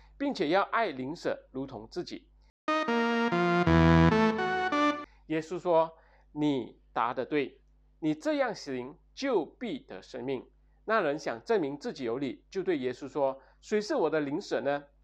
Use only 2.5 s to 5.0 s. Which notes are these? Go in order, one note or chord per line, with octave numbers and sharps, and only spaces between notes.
D#4
A#3
F3
E2
A3
F#4
D4